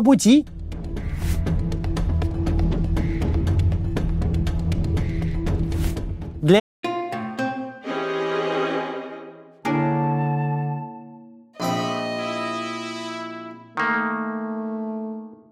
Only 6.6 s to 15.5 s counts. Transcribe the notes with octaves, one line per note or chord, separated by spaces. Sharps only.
F4
A2
C4
E3 C4 C#4 G4 G#4 D#5
D3 A#3 D4 E4 G#4 A#4 C#5 A5
A#1 A3 C4 D#5 E5 B5
E4
D#3 A3 A#3